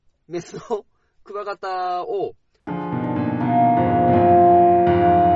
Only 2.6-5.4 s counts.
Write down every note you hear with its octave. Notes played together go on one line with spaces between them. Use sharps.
D3 F3 G#4
B2 D#3
D4
A#2 D3
B2 D#3 A#3
F2 G#2 F3
B2
F#2 A#2 F4
D4
F2 G#2 F4